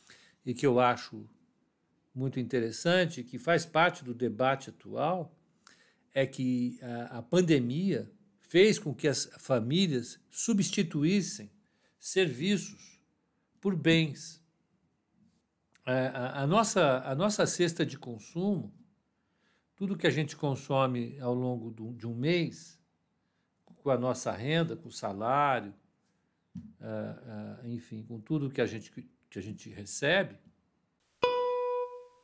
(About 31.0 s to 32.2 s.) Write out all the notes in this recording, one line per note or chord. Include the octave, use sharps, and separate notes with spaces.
B4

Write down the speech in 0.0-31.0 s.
e que eu acho muito interessante, que faz parte do debate atual, é que a, a pandemia fez com que as famílias substituíssem serviços por bens. A, a, a, nossa, a nossa cesta de consumo, tudo que a gente consome ao longo do, de um mês, com a nossa renda, com o salário, uh, uh, enfim, com tudo que a gente, que a gente recebe,